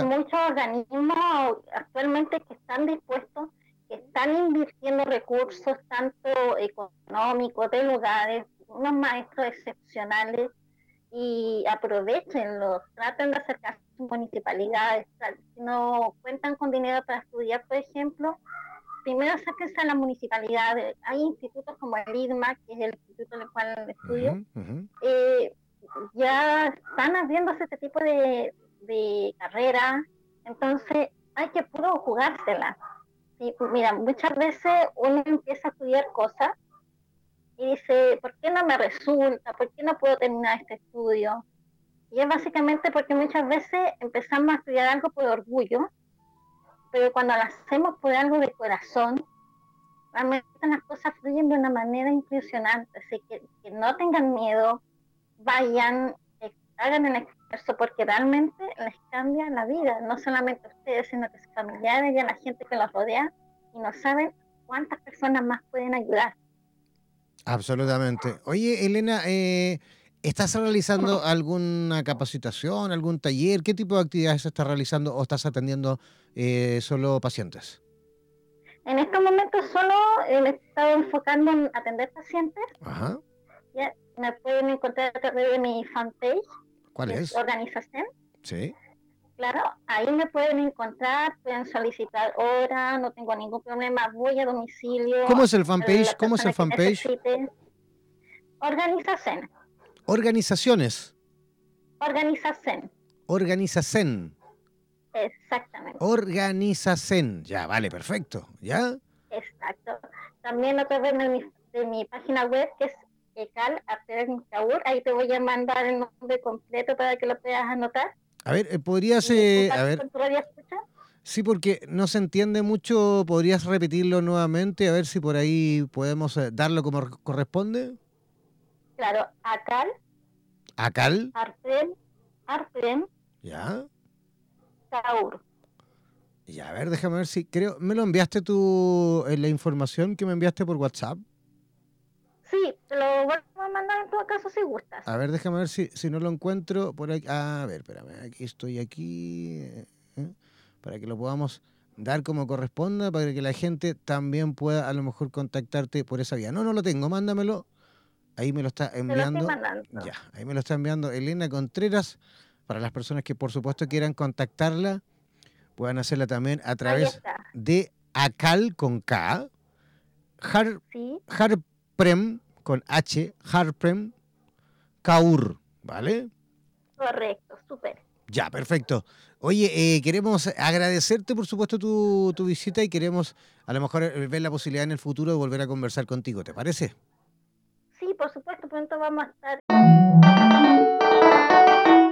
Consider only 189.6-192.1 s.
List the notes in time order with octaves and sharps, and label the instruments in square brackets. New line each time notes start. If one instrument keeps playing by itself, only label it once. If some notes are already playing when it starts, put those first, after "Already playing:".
[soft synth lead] A3 [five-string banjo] F#4
[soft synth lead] E3
F#3
E3
[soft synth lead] F#3 [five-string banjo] G4
[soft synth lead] A3 [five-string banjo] G4
[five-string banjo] G4
[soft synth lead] D4
[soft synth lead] C#4 [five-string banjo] F#4
[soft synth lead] A4
[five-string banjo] G4 [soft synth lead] A4
[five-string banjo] F#4
E4
D4
F#4
G4
[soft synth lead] E4 [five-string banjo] F#4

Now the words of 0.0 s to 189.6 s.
Hay muchos organismos actualmente que están dispuestos que están invirtiendo recursos tanto económicos, de lugares, unos maestros excepcionales y aprovechenlos, traten de acercarse a sus municipalidades, si no cuentan con dinero para estudiar, por ejemplo, primero acérquense a la municipalidad, hay institutos como el IDMA, que es el instituto en el cual estudio, eh, ya están abriéndose este tipo de, de carreras, entonces hay que puro jugársela. Mira, muchas veces uno empieza a estudiar cosas y dice, ¿por qué no me resulta? ¿Por qué no puedo terminar este estudio? Y es básicamente porque muchas veces empezamos a estudiar algo por orgullo, pero cuando lo hacemos por algo de corazón, realmente las cosas fluyen de una manera impresionante, así que, que no tengan miedo, vayan, eh, hagan el esfuerzo, porque realmente les cambia la vida, no solamente a ustedes, sino que sus familiares y a la gente que los rodea, y no saben cuántas personas más pueden ayudar. Absolutamente. Oye, Elena, eh, ¿estás realizando alguna capacitación, algún taller? ¿Qué tipo de actividades estás realizando o estás atendiendo eh, solo pacientes? En estos momentos solo eh, me he estado enfocando en atender pacientes. Ajá. Ya, me pueden encontrar a través de mi fanpage. ¿Cuál es? Organización. Sí. Claro, ahí me pueden encontrar, pueden solicitar hora, no tengo ningún problema, voy a domicilio. ¿Cómo es el fanpage? ¿Cómo es el fanpage? Organización, Organizaciones. organización, Organizacen. exactamente, Organizacen. Ya, vale, perfecto. ¿Ya? exacto. También a través de mi, de mi página web que es Ecal ahí te voy a mandar el nombre completo para que lo puedas anotar. A ver, eh, podrías, eh, a ver, sí, porque no se entiende mucho, ¿podrías repetirlo nuevamente? A ver si por ahí podemos eh, darlo como corresponde. Claro, Acal, Acal, Artem, Artem, ya. Caur. Ya, a ver, déjame ver si creo, ¿me lo enviaste tú en la información que me enviaste por WhatsApp? Sí, lo vuelvo a mandar en todo caso si gustas. A ver, déjame ver si, si no lo encuentro por aquí. A ver, espérame, aquí estoy aquí. eh, eh, para que lo podamos dar como corresponda, para que la gente también pueda a lo mejor contactarte por esa vía. No, no lo tengo, mándamelo. Ahí me lo está lo enviando. mandando. Ya, ahí me lo está enviando Elena Contreras. Para las personas que por supuesto quieran contactarla, puedan hacerla también a través de Acal con K, Har, Sí, Harprem con H, Harprem Kaur, ¿vale? correcto, súper. Ya, perfecto. Oye, eh, queremos agradecerte por supuesto tu, tu visita y queremos a lo mejor eh, ver la posibilidad en el futuro de volver a conversar contigo, ¿te parece? Sí, por supuesto, pronto vamos a estar